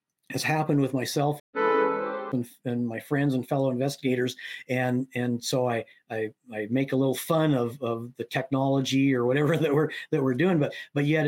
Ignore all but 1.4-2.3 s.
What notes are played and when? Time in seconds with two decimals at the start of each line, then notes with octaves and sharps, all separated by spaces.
1.55 E3 G#3 C#4 A4 B4
2.00 G4 C5